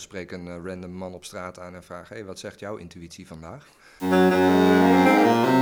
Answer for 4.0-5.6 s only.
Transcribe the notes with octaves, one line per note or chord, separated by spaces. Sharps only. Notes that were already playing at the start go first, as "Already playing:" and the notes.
Already playing: F#2
F#3
F#2 F#3
G#3
G#3
A#3
C4
G#2 C4
A#3
A#2
C3 F#3